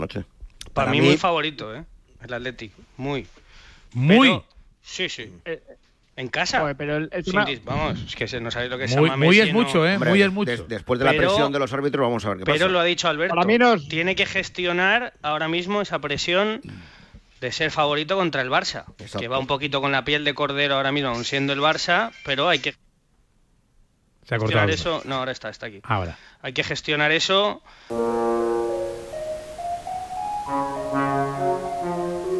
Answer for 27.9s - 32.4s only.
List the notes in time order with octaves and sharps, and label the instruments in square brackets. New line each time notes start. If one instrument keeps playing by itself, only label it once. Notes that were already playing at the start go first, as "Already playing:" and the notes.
Already playing: [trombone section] A#2
[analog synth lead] A#4
B4
B4
C#5
D#5
F5
F#5
G#5
[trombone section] C#3 [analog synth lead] B5
[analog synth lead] D#5
[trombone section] C#3
[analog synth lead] F5
[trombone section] F#3 [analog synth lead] F5
[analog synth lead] F5
[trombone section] F3
[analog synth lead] D#5
F#4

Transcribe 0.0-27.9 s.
noche. Para, para mí, mí, muy favorito, ¿eh? El Atlético, muy. Muy. Pero, sí, sí. Eh, en casa. Joder, pero el, el Sin dis, vamos, es que no sabéis lo que es muy, muy es mucho, ¿eh? Hombre, muy es mucho. Des, después de la presión de los árbitros, vamos a ver qué pero pasa. Pero lo ha dicho Alberto. Para mí nos... Tiene que gestionar ahora mismo esa presión de ser favorito contra el Barça. Exacto. Que va un poquito con la piel de cordero ahora mismo, aún siendo el Barça, pero hay que. Se ha cortado. Eso. No, ahora está, está aquí. Ahora. Hay que gestionar eso